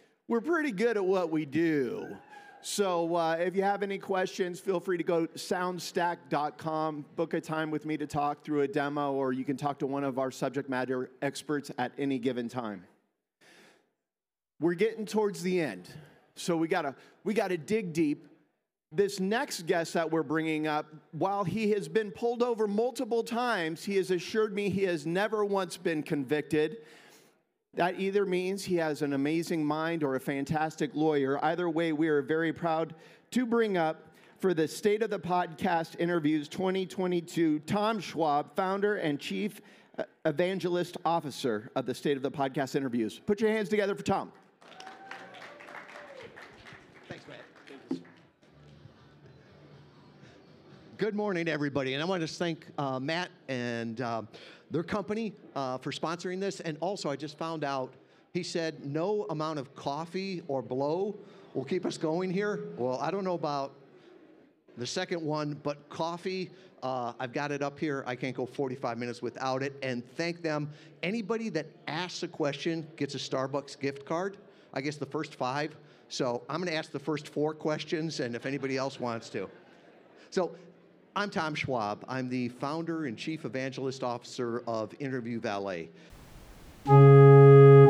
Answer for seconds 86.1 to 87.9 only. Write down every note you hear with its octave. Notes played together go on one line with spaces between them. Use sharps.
C#3 G#4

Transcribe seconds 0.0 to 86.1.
We're pretty good at what we do. So uh, if you have any questions, feel free to go to soundstack.com, book a time with me to talk through a demo, or you can talk to one of our subject matter experts at any given time. We're getting towards the end, so we gotta, we gotta dig deep. This next guest that we're bringing up, while he has been pulled over multiple times, he has assured me he has never once been convicted. That either means he has an amazing mind or a fantastic lawyer. Either way, we are very proud to bring up for the State of the Podcast Interviews 2022 Tom Schwab, founder and chief uh, evangelist officer of the State of the Podcast Interviews. Put your hands together for Tom. Thanks, Matt. Good morning, everybody. And I want to thank uh, Matt and uh, their company uh, for sponsoring this. And also, I just found out he said no amount of coffee or blow will keep us going here. Well, I don't know about the second one, but coffee, uh, I've got it up here. I can't go 45 minutes without it. And thank them. Anybody that asks a question gets a Starbucks gift card. I guess the first five. So I'm going to ask the first four questions, and if anybody else wants to. So I'm Tom Schwab. I'm the founder and chief evangelist officer of Interview Valet.